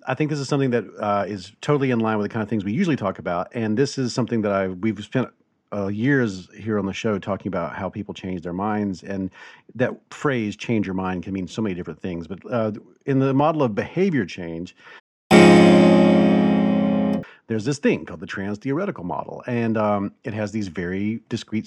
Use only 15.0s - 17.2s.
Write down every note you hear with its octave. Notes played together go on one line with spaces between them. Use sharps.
F2 G#2 C#3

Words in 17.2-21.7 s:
there's this thing called the trans theoretical model, and um, it has these very discrete